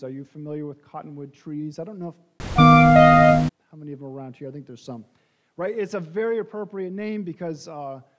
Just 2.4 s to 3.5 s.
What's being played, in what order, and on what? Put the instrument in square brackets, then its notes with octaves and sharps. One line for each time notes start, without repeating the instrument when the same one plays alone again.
[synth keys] D#3 B3 [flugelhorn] F5 [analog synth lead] D6
[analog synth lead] D#5